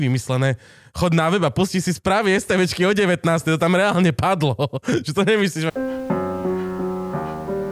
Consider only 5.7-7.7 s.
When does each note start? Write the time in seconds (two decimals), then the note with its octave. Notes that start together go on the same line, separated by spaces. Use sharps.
5.76 C4
6.10 F#2
6.45 F#3
6.79 F#3
7.13 D#2
7.48 G3